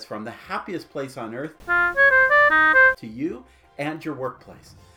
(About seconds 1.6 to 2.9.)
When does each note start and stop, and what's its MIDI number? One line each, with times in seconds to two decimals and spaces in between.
1.68 1.89 65
1.97 2.11 73
2.11 2.26 72
2.30 2.48 74
2.51 2.74 63
2.74 2.88 72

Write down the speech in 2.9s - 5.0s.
to you and your workplace.